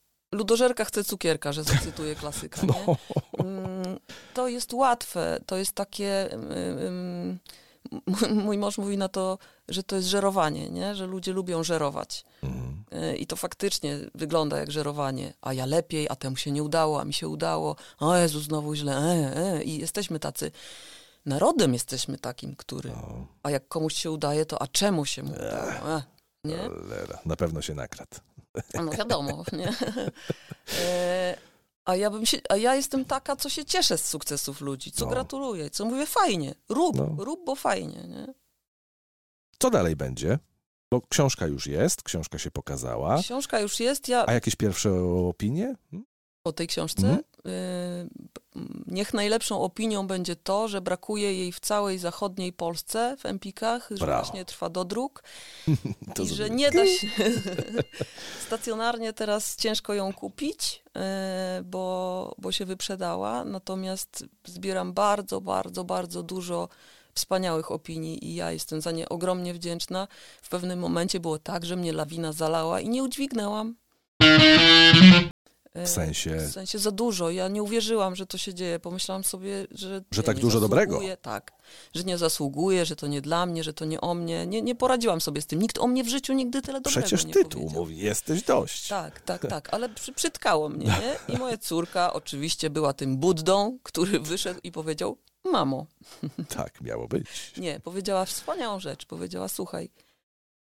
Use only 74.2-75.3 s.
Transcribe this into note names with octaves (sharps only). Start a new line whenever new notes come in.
D#3
D#3
E3
E3
F#3
F3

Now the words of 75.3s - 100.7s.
Y, W sensie, w sensie za dużo. Ja nie uwierzyłam, że to się dzieje. Pomyślałam sobie, że. Że ja tak dużo dobrego. zasługuję, Tak. Że nie zasługuję, że to nie dla mnie, że to nie o mnie. Nie, nie poradziłam sobie z tym. Nikt o mnie w życiu nigdy tyle dobrego przecież nie tytuł powiedział. mówi, jesteś dość. Tak, tak, tak, ale przy, przytkało mnie, nie? I moja córka oczywiście była tym Buddą, który wyszedł i powiedział, mamo, Tak miało być. nie, powiedziała wspaniałą rzecz, powiedziała, słuchaj,